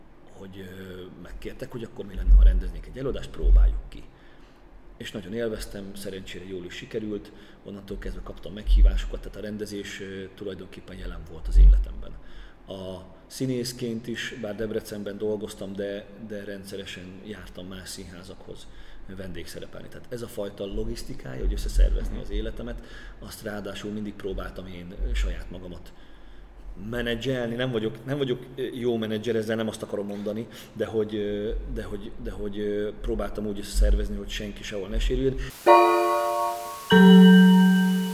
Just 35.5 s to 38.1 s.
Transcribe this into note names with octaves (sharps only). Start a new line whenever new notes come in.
F4 A4 D5 F5 A#5 C#6
F#3 A4 A#5 G6 F#7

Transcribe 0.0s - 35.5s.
hogy megkértek, hogy akkor mi lenne, ha rendeznék egy előadást, próbáljuk ki. És nagyon élveztem, szerencsére jól is sikerült, onnantól kezdve kaptam meghívásokat, tehát a rendezés tulajdonképpen jelen volt az életemben. A színészként is, bár Debrecenben dolgoztam, de, de rendszeresen jártam más színházakhoz vendégszerepelni. Tehát ez a fajta logisztikája, hogy összeszervezni az életemet, azt ráadásul mindig próbáltam én saját magamat menedzselni, nem vagyok, nem vagyok jó menedzser, ezzel nem azt akarom mondani, de hogy, de hogy, de hogy próbáltam úgy szervezni, hogy senki sehol ne sérüljön,